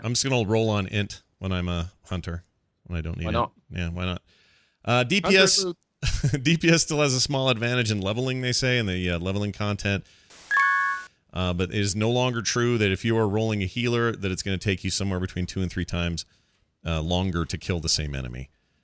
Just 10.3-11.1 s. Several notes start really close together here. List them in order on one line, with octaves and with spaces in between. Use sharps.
G#6 A6 C#6 C#7 F#6